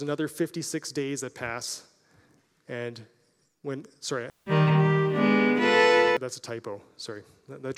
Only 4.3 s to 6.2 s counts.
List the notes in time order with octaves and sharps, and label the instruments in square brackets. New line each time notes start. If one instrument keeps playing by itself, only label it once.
[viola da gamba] D#3 G3
G4
G#3 B3 D4
F4 A4 B4